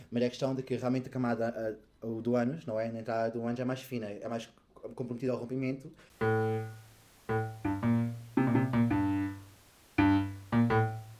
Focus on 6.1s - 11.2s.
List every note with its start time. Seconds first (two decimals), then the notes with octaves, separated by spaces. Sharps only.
6.21 A2
7.29 A2
7.65 G2
7.83 A#2
8.37 C3
8.47 A#2
8.55 C3
8.73 A#2
8.91 G2
9.98 G2
10.52 A#2
10.70 A2